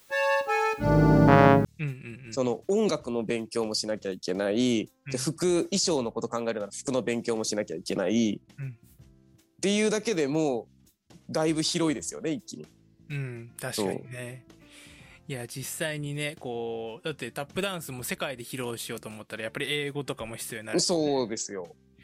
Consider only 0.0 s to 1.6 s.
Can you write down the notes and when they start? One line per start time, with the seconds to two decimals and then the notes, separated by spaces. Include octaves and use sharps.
0.11 C#5 A5
0.48 A4 G#5
0.80 A1 D#3 F#3 D4
1.27 C#3